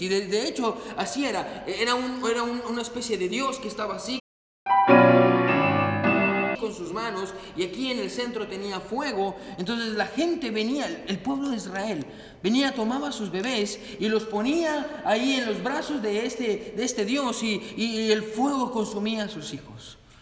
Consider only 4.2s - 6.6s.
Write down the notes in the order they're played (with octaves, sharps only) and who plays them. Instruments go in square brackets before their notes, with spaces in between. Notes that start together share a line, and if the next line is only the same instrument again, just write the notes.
[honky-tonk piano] G5 B5
B2 F#3 C#4 F4 D5 D#7
G#1 E7
C2 E7